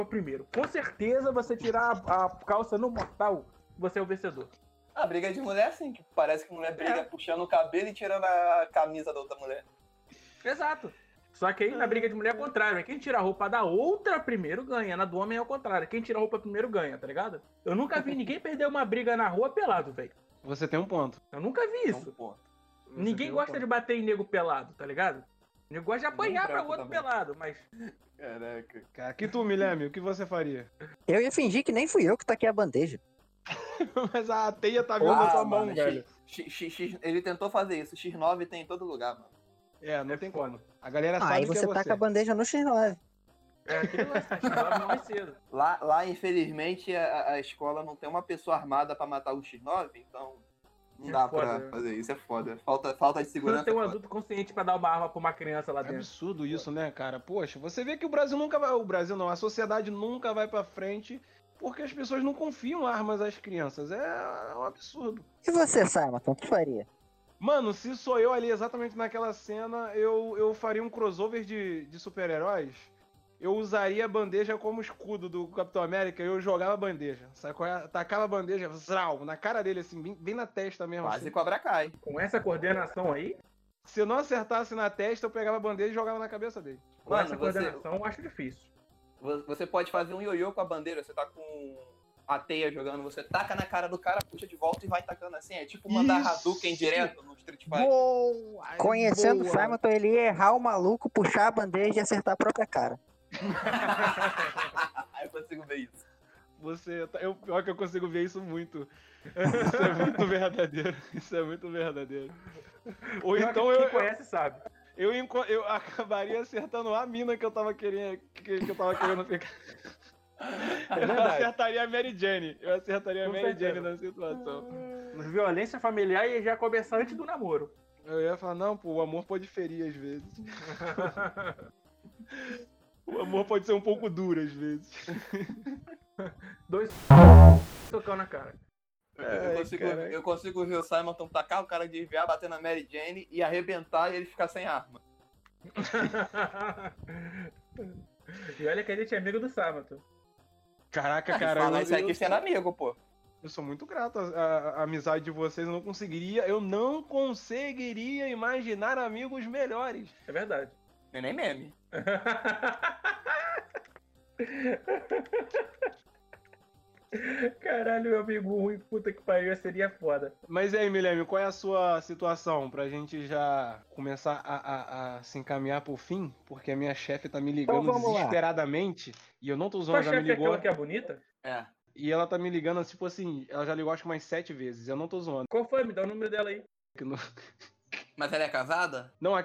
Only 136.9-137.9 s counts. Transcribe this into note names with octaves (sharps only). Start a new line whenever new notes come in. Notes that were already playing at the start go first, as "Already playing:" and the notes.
C#3
F3
E2